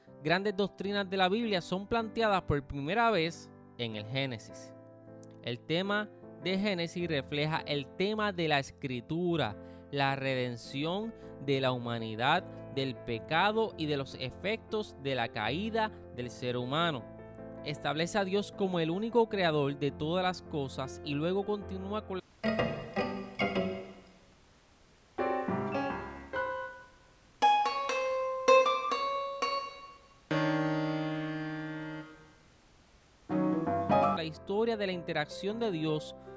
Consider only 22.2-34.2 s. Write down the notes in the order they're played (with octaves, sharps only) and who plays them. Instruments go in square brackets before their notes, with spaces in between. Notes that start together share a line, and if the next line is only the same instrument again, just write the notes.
[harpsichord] A3 A#4 D#5
D3 E3 A#3
G3 B3 D4
G2 F5 C#6
F#2 E4
[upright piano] C4 F#4 G4 A4 C#5 D5
G#2 C3 G3
C#4 G4 E7
C#2
C5 B5 F#6
[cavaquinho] G#5
C#5
C5
C5
D6
C#5
C#5
[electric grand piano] D#3 D4 C#5
[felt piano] D#3 F#3 C#4 D#4
E3
G2
G1 G3 C#4 D#5 G#5 D#6
F5 D6 E6